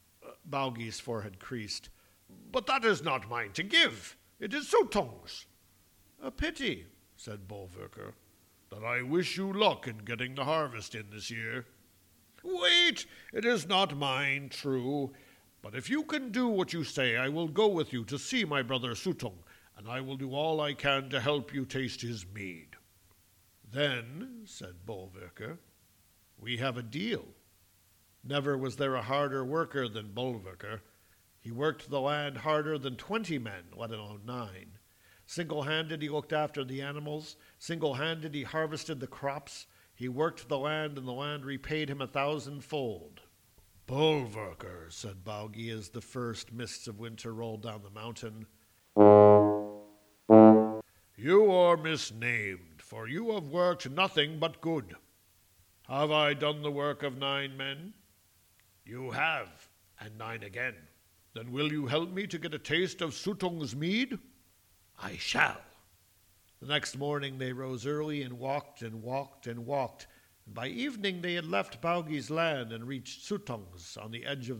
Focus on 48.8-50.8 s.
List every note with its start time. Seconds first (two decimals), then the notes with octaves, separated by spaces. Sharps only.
48.98 G#2
50.30 A2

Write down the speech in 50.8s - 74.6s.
you are misnamed, for you have worked nothing but good. Have I done the work of nine men? You have, and nine again. Then will you help me to get a taste of Suttung's mead? I shall. The next morning they rose early and walked and walked and walked and by evening they had left Baugi's land and reached Suttung's on the edge of